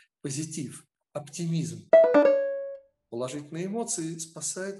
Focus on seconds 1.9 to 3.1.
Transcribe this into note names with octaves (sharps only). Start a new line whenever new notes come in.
E5
B4
D4
C#5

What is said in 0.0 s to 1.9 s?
позитив, оптимизм,